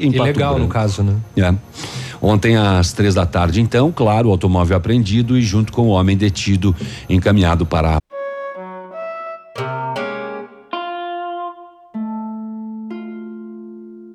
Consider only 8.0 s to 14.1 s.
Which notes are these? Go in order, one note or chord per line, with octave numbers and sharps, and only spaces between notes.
C#5
F#3
E5
C3 A#3
G#3 A#3 C#4 G4
F4
A3
F4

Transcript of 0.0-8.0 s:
em Pato Ilegal, no caso, né? É. Ontem às três da tarde, então, claro, o automóvel apreendido e junto com o homem detido encaminhado para a